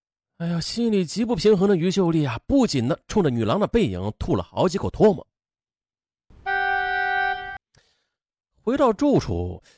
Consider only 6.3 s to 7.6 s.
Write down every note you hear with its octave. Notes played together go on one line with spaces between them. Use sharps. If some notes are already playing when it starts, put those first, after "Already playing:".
G4 F#5 G5